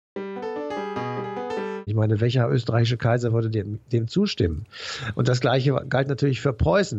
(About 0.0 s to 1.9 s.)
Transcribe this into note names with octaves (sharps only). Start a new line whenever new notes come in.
G3
B3
A4
D4
G#4
G3
B2 G#4
G3
G#4
B3
A4
G3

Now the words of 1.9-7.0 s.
Ich meine, welcher österreichische Kaiser würde dem, dem zustimmen? Und das Gleiche galt natürlich für Preußen.